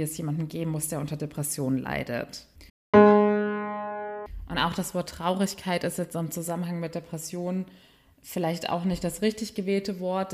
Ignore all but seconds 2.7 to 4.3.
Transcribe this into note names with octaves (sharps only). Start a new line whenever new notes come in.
G#3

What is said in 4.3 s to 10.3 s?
Und auch das Wort Traurigkeit ist jetzt im Zusammenhang mit Depressionen vielleicht auch nicht das richtig gewählte Wort.